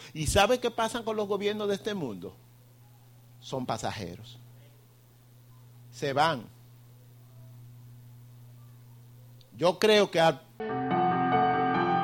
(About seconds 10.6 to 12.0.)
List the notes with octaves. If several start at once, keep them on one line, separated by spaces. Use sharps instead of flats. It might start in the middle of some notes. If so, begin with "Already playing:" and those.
Already playing: A3 F#5
C3
F3 F#5
C3
A3 F#5
C3
F3 G5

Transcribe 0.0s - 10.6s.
¿Y sabe qué pasa con los gobiernos de este mundo? Son pasajeros. Se van. Yo creo que al